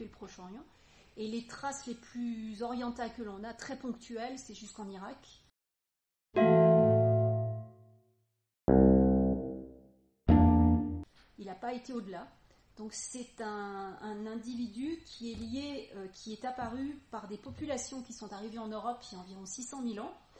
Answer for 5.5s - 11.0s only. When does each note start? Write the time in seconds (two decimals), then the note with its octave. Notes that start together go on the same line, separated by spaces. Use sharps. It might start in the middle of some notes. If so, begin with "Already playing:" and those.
6.36 E3 A3 F#4 E5 F5
6.83 A2
8.68 C2
10.28 E2 A#3 D4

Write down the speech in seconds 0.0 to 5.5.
le Proche-Orient. Et les traces les plus orientales que l'on a, très ponctuelles, c'est jusqu'en Irak.